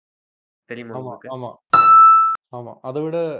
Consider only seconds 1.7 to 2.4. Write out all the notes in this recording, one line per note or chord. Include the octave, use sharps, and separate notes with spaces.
E6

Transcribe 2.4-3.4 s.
ஆமா. அத விட